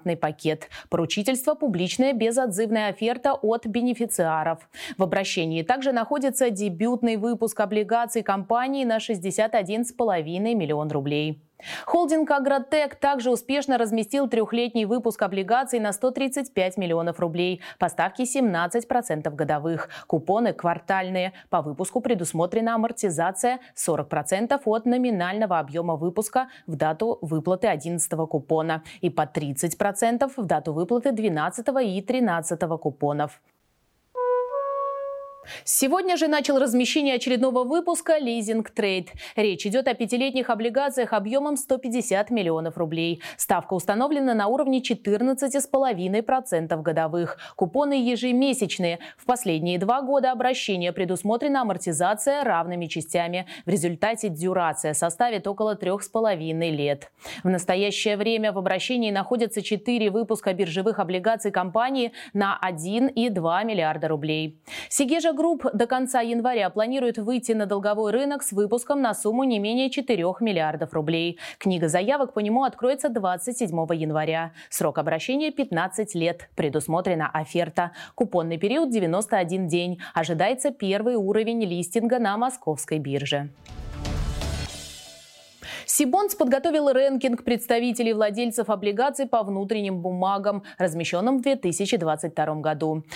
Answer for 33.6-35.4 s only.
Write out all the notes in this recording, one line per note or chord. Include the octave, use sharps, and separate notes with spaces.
B4
C#5